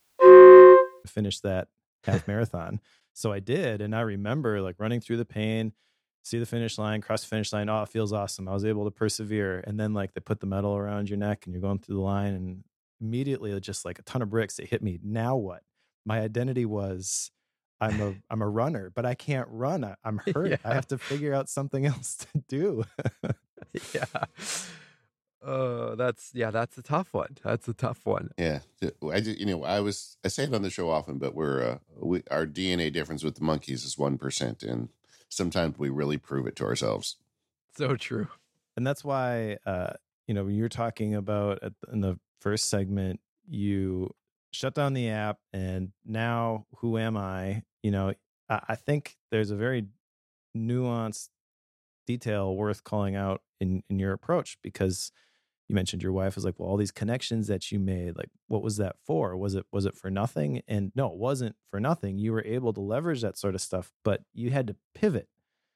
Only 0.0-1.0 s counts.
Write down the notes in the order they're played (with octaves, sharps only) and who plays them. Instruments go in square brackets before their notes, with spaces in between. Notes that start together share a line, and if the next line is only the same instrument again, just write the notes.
[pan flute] F#4 [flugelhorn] C5